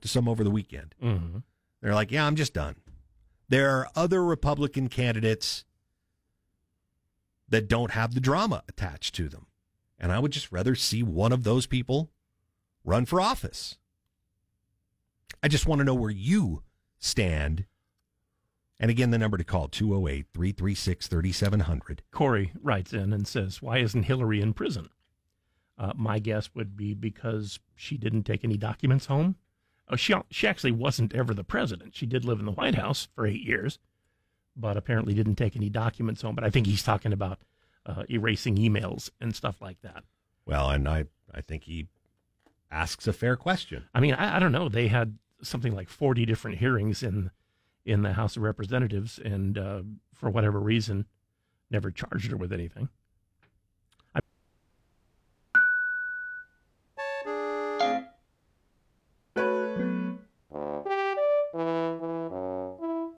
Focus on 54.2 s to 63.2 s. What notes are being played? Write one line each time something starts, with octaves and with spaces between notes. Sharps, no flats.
F#6
C#5 A5
D4 G#4
A2 C4 F5
A3 F#4 B4 C#5 F#6
F#3 B3
D2
G4
D5
E3
E3
F#2
E4